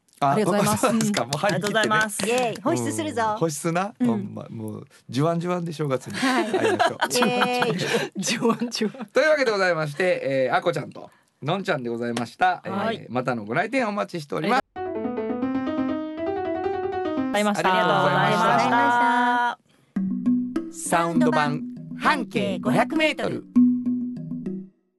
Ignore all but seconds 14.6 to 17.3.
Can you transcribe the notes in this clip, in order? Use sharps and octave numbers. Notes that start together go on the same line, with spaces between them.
F#4
E4
A3
B3
A3
B3
C4
C4
D#4
C4
D#4
E4
G4
F#4
E4
F#4
G4
F#4
G4
F#4
D#4
C4